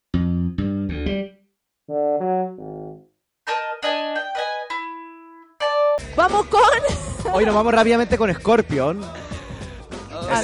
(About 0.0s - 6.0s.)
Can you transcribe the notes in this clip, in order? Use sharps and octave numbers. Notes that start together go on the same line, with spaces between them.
F2
G2
D2
G3
D3
F#3
G#1
A#4 D#5 A5 G6
D4 D#5 G#5
G5
B4 D#5 G#5
E4
D5 A5